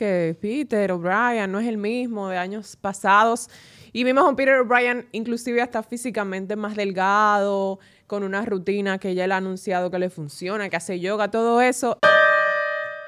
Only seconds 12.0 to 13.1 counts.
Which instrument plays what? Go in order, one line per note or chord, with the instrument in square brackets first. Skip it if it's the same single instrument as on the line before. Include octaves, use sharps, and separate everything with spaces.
[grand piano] D5 D#5 G6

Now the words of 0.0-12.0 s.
que Peter O'Brien no es el mismo de años pasados. Y vimos a un Peter O'Brien inclusive hasta físicamente más delgado, con una rutina que ya él ha anunciado que le funciona, que hace yoga, todo eso.